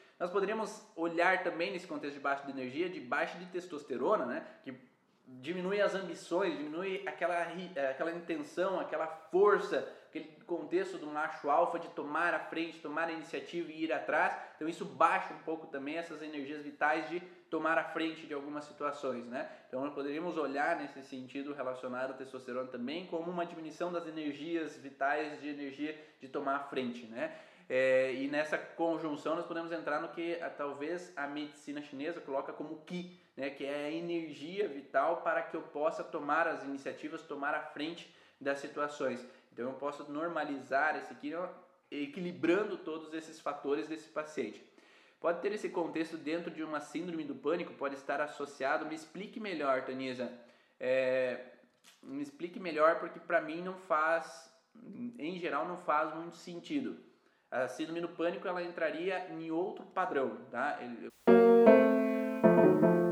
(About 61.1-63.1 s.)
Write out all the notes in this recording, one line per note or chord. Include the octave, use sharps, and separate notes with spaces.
F#3 A#3
A3 C4
F3 A3
A3
D#3 F#3
F3 A3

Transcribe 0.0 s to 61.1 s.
Nós poderíamos olhar também nesse contexto de baixa de energia, de baixa de testosterona, né? que diminui as ambições, diminui aquela, aquela intenção, aquela força, aquele contexto do macho alfa de tomar a frente, tomar a iniciativa e ir atrás. Então isso baixa um pouco também essas energias vitais de tomar a frente de algumas situações, né? Então poderíamos olhar nesse sentido relacionado à testosterona também como uma diminuição das energias vitais de energia de tomar a frente, né? É, e nessa conjunção nós podemos entrar no que a, talvez a medicina chinesa coloca como Qi, né, que é a energia vital para que eu possa tomar as iniciativas, tomar a frente das situações. Então eu posso normalizar esse Qi equilibrando todos esses fatores desse paciente. Pode ter esse contexto dentro de uma síndrome do pânico, pode estar associado. Me explique melhor, Tanisa. É, me explique melhor porque para mim não faz, em geral, não faz muito sentido. A síndrome do pânico ela entraria em outro padrão, tá?